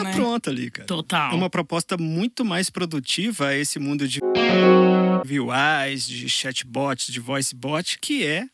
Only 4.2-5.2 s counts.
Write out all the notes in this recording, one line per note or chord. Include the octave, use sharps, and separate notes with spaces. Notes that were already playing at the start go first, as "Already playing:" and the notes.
Already playing: G#3 C4 F#4
A#3
F#3
C4 D#4 F#4 A#4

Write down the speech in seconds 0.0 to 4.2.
né? pronta ali, cara. Total. É uma proposta muito mais produtiva a esse mundo de